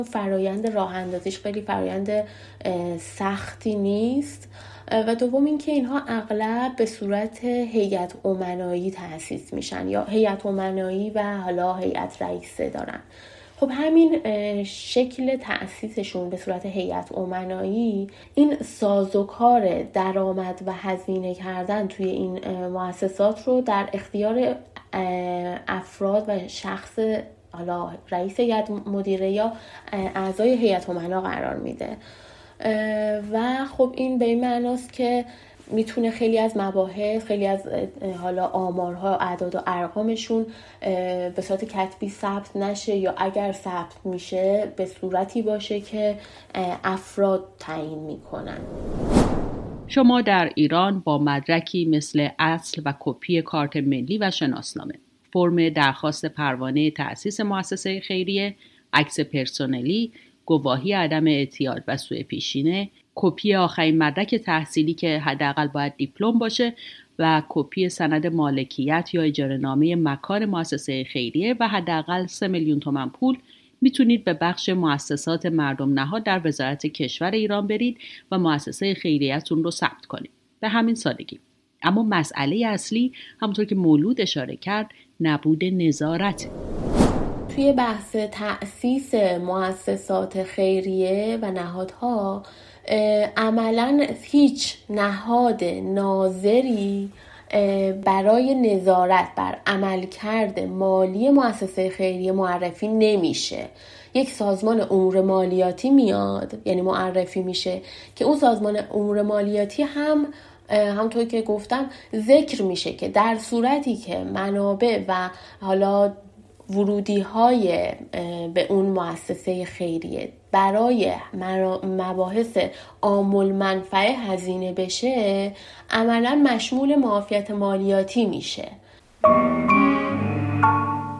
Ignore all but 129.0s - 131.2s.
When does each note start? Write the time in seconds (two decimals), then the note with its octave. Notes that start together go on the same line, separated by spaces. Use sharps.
129.24 E2 G3 A#3 D#5 C#6
129.68 G#3 C#4 G4 C6 C#6 D7
130.16 G#2 D3 A#3
130.63 A5 C#6 F6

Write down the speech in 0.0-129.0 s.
اون فرایند راه اندازیش خیلی فرایند سختی نیست. و دوم اینکه اینها اغلب به صورت هیئت امنایی تأسیس میشن یا هیئت امنایی و حالا هیئت رئیسه دارن. خب همین شکل تأسیسشون به صورت هیئت امنایی این سازوکار درآمد و هزینه کردن توی این مؤسسات رو در اختیار افراد و شخص حالا رئیس هیئت مدیره یا اعضای هیئت امنا قرار میده. و خب این به این معناست که می‌تونه خیلی از مباحث خیلی از حالا آمارها اعداد و ارقامشون به صورت کتبی ثبت نشه یا اگر ثبت میشه به صورتی باشه که افراد تعیین می‌کنن. شما در ایران با مدرکی مثل اصل و کپی کارت ملی و شناسنامه فرم درخواست پروانه تأسیس مؤسسه خیریه عکس پرسنلی گواهی عدم اعتیاد و سوء پیشینه کپی آخرین مدرک تحصیلی که حداقل باید دیپلم باشه و کپی سند مالکیت یا اجاره نامه مکان مؤسسه خیریه و حداقل 3 میلیون تومن پول می‌تونید به بخش مؤسسات مردم نهاد در وزارت کشور ایران برید و مؤسسه خیریتون رو ثبت کنید. به همین سادگی. اما مسئله اصلی همونطور که مولود اشاره کرد نبود نظارت. توی بحث تأسیس مؤسسات خیریه و نهادها عملا هیچ نهاد ناظری برای نظارت بر عملکرد مالی مؤسسه خیریه معرفی نمیشه. یک سازمان امور مالیاتی میاد یعنی معرفی میشه که اون سازمان امور مالیاتی هم همونطور که گفتم ذکر میشه که در صورتی که منابع و حالا ورودی های به اون مؤسسه خیریه. برای مباحث آمول منفعه هزینه بشه عملا مشمول معافیت مالیاتی میشه.